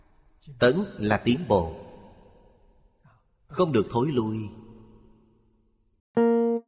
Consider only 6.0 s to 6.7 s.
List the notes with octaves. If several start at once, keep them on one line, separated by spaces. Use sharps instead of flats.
A#3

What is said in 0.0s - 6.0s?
Tấn là tiến bộ. Không được thối lui.